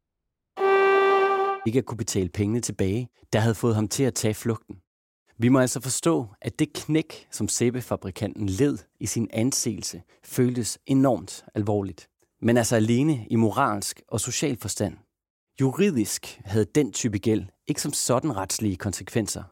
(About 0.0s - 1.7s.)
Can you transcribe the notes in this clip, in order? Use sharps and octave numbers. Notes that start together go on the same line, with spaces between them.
G4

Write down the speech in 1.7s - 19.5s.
ikke at kunne betale pengene tilbage, der havde fået ham til at tage flugten. Vi må altså forstå, at det knæk, som sæbefabrikanten led i sin anseelse, føltes enormt alvorligt. Men altså alene i moralsk og social forstand. Juridisk havde den type gæld ikke som sådan retslige konsekvenser